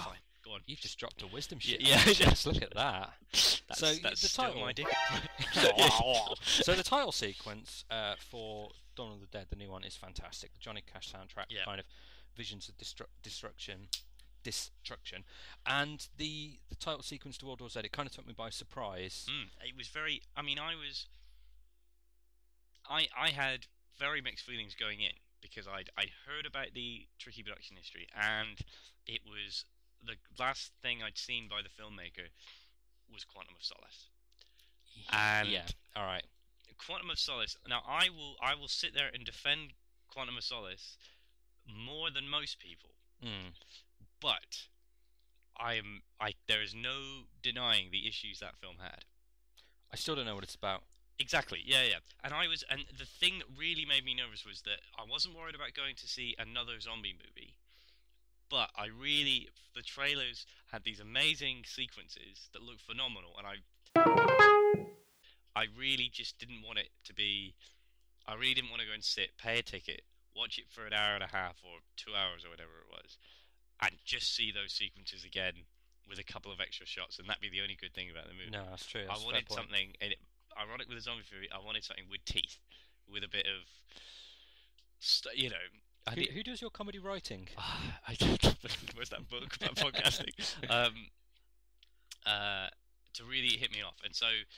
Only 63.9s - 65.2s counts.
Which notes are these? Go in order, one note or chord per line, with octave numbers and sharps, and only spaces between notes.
E4
A#4
A#4
C5
G#4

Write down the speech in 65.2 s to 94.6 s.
I really just didn't want it to be. I really didn't want to go and sit, pay a ticket, watch it for an hour and a half or two hours or whatever it was, and just see those sequences again with a couple of extra shots, and that'd be the only good thing about the movie. No, that's true. That's I wanted something, and it, ironic with a zombie movie, I wanted something with teeth, with a bit of, st- you know. Who, need, who does your comedy writing? Ah, I. Where's that book about podcasting? Um, uh, to really hit me off, and so